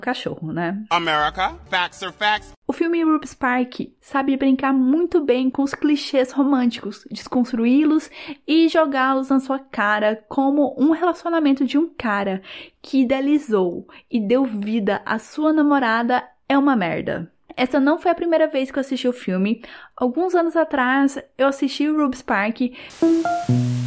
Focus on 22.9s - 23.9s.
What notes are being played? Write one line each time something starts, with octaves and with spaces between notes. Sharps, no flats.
E4
F5
B2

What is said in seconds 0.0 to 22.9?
cachorro, né? America, facts are facts. O filme Ruby Spark sabe brincar muito bem com os clichês românticos, desconstruí-los e jogá-los na sua cara como um relacionamento de um cara que idealizou e deu vida à sua namorada é uma merda. Essa não foi a primeira vez que eu assisti o filme. Alguns anos atrás eu assisti o Rubens Park